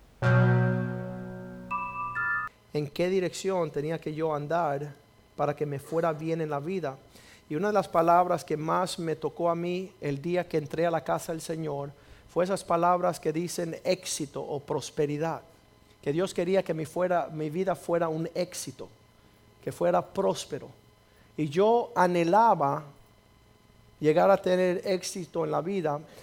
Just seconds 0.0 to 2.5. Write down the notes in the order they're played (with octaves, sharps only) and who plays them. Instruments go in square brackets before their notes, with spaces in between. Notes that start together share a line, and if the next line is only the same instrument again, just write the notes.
[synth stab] B2 F#3 [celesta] C#5 F6 G6
[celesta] B5 D6 E7
D#6 F6 A6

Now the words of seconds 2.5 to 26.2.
en qué dirección tenía que yo andar para que me fuera bien en la vida. Y una de las palabras que más me tocó a mí el día que entré a la casa del Señor fue esas palabras que dicen éxito o prosperidad. Que Dios quería que mi, fuera, mi vida fuera un éxito, que fuera próspero. Y yo anhelaba llegar a tener éxito en la vida,